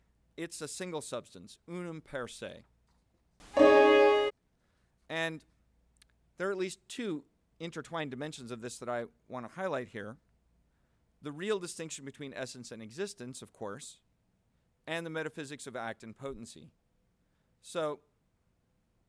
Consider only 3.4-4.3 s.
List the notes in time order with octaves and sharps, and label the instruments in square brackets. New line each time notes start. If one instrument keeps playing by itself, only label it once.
[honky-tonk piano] D#4 C#5 [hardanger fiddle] G#4